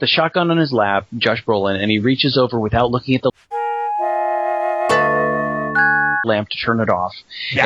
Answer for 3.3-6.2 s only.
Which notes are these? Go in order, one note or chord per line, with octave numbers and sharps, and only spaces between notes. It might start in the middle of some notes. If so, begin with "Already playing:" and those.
A#4 G#5
F4 D#5 E5
D2 A4 B4 C#6 A6
G#5 F#6 G#6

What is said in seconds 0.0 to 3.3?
the shotgun on his lap, Josh Brolin, and he reaches over without looking at the